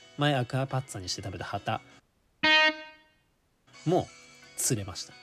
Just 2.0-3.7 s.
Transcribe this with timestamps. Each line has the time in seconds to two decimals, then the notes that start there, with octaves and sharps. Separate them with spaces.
2.44 D#4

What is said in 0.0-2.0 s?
前アクアパッツァにして食べたハタ